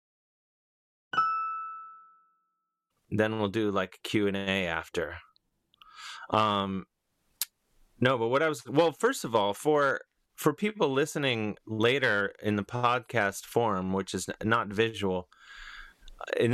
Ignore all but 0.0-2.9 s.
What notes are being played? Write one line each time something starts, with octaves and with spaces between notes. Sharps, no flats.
E6 F#6